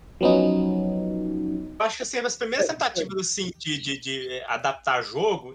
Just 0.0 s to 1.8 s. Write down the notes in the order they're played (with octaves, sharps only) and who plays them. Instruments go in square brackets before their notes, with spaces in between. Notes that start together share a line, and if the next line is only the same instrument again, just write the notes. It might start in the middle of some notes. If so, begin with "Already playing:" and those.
[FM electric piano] F3 F#3 B3 C#4 D#4